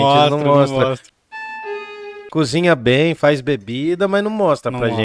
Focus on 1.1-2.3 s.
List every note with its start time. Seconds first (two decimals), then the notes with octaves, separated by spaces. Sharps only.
1.32 A5
1.64 G#4